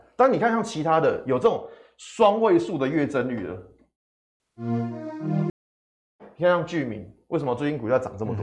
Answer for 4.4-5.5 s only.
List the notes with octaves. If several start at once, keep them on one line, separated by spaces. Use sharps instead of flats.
A#2 A#3 F4
D#4
D#3 G3 F4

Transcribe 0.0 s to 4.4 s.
但你看像其他的有这种双位数的月增率的，